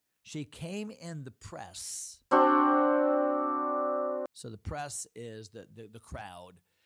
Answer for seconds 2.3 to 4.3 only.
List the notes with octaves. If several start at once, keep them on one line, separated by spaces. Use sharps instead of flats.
C4 D4 F#4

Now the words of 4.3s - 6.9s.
So the press is the, the, the crowd